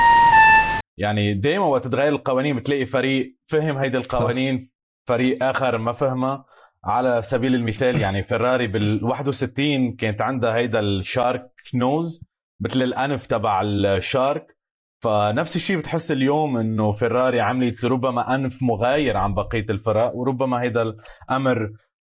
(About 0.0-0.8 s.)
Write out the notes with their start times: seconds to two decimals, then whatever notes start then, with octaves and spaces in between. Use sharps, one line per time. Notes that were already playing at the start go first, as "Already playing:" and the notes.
Already playing: A#5
0.32 A5